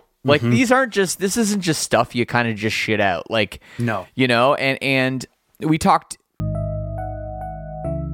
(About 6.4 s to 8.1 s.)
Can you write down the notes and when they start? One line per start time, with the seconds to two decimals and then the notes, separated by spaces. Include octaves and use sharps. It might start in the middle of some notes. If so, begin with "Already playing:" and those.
Already playing: A1 G#2 D#3 D#5
6.55 E5
6.98 F#5
7.41 F#5
7.84 C#2 C#3 E3 E5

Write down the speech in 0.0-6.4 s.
Like Mm-hmm. these aren't just. This isn't just stuff you kind of just shit out. Like No. you know, and and we talked